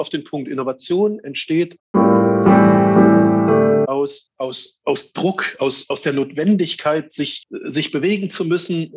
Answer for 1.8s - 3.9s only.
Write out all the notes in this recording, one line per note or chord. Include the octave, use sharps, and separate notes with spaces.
A2 G3 C4 F4 A#4
A2 E3 G3 C4 G4
A2 E3 G3 C4 G4
D3 A3 D4 G4